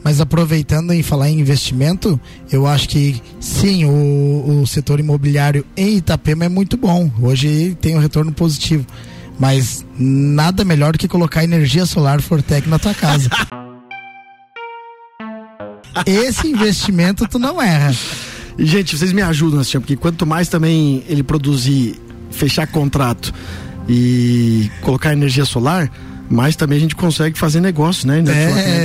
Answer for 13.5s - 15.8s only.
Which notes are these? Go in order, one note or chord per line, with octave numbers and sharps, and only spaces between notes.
B2
G5
A#4
A3
G#2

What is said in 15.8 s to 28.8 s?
Esse investimento tu não erra. E, gente, vocês me ajudam, assim, porque quanto mais também ele produzir, fechar contrato e colocar energia solar, mais também a gente consegue fazer negócio, né? Network, né?